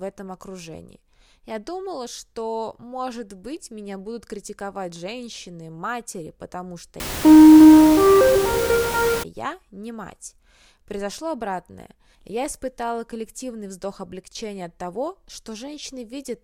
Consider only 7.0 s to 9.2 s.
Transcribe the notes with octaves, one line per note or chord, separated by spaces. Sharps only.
D#4
D#4
G4
C5
G4
A#4
A#4
A#4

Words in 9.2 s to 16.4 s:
я не мать. Произошло обратное. Я испытала коллективный вздох облегчения от того, что женщины видят